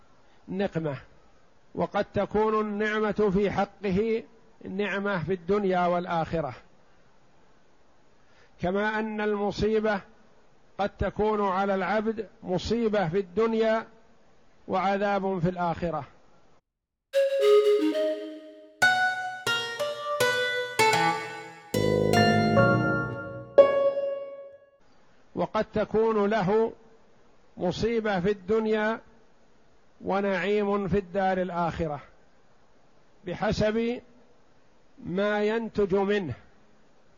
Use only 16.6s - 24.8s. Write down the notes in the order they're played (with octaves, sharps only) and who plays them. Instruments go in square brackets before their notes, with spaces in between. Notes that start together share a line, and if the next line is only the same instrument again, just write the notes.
[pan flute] C#5
C#5
G#4
G#4
D#4
D#5
[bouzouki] F#5
A#4
D5
B4
A4
E3
[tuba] G#1 [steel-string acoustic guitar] B4
[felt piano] A2 A6 [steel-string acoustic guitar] F5
[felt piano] B1 [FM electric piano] C#5 F6
[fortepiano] C#5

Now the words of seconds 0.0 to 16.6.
نقمة وقد تكون النعمة في حقه نعمة في الدنيا والآخرة. كما أن المصيبة قد تكون على العبد مصيبة في الدنيا وعذاب في الآخرة